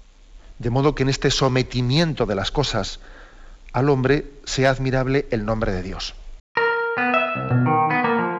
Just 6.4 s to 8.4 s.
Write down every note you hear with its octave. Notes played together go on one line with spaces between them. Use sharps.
A#4
B3
E5
C2
B2
D#3
B3
A#3
F3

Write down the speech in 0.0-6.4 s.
de modo que en este sometimiento de las cosas al hombre sea admirable el nombre de Dios.